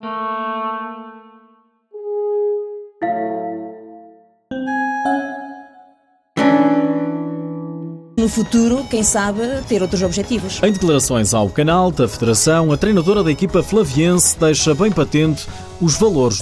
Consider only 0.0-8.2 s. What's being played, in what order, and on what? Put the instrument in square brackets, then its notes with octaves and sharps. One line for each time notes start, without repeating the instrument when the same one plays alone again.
[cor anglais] A3 [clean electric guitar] A#3
[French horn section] G#4
[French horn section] A2 F#3 A3 [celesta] E4 F5
[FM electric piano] C4
[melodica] G#5
[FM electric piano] C#4 E5 F#5
[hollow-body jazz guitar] E3 C#4 D4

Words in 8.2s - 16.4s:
no futuro, quem sabe, ter outros objetivos. Em declarações ao canal da Federação, a treinadora da equipa flaviense deixa bem patente os valores